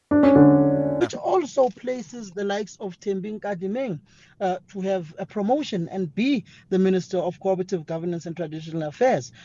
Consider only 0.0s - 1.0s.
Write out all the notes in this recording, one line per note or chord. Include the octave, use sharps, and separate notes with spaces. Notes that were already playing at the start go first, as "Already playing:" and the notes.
D4
C#4
D3 D4